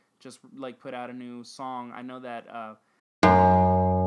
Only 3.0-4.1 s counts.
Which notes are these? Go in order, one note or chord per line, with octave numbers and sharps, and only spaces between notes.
F#2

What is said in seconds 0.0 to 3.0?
just like put out a new song. I know that uh,